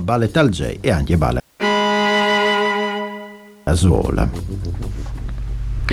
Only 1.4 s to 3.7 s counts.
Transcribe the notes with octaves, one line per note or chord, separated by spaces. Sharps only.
G#3 B5